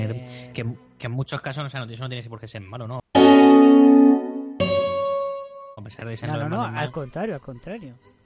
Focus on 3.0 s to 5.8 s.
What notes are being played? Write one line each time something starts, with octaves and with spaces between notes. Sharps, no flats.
B3 C#4 F#4 A4 D#5
C#5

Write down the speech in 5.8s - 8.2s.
A pesar de ser No, al contrario, al contrario.